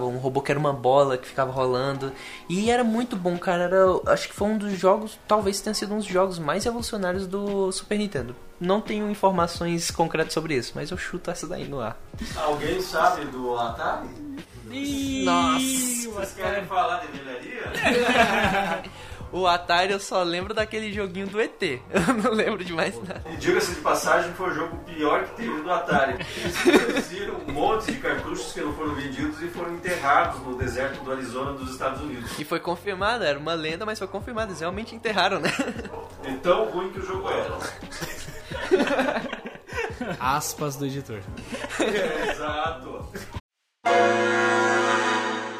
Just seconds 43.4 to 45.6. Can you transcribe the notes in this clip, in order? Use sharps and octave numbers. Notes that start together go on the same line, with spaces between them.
A2 B3 F4 B4 C#5 F5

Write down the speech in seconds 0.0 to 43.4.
um robô que era uma bola que ficava rolando. E era muito bom, cara. Era, acho que foi um dos jogos, talvez tenha sido um dos jogos mais revolucionários do Super Nintendo. Não tenho informações concretas sobre isso, mas eu chuto essa daí no ar. Alguém sabe do Atari? Nossa! Vocês querem falar de velharia? O Atari eu só lembro daquele joguinho do ET. Eu não lembro de mais nada. E diga-se de passagem, foi o jogo pior que teve do Atari. Eles produziram um monte de cartuchos que não foram vendidos e foram enterrados no deserto do Arizona dos Estados Unidos. E foi confirmado, era uma lenda, mas foi confirmado. Eles realmente enterraram, né? E tão ruim que o jogo era. Aspas do editor. Exato.